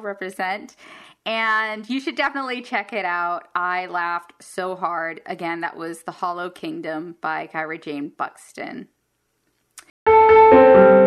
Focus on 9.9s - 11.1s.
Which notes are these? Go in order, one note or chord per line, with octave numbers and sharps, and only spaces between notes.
A4
A4
C4
G3